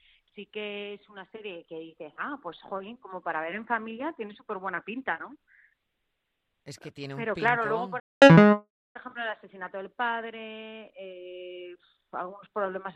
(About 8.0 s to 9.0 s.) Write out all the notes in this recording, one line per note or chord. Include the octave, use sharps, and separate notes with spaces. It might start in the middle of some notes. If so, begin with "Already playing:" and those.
C#4
E3
G#3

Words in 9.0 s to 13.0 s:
ejemplo, el asesinato del padre, eh, algunos problemas